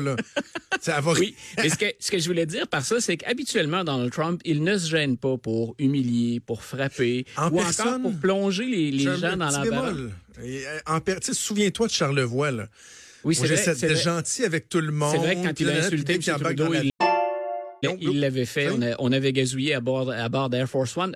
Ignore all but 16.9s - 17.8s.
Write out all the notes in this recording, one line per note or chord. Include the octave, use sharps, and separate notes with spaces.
F4 F#4 D5 F5 A5